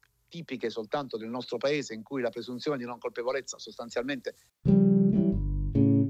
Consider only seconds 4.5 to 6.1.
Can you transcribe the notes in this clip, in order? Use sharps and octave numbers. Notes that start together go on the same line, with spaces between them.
C#3 F3 G3
E3 F#3 G3 A3
G1
A2 C#3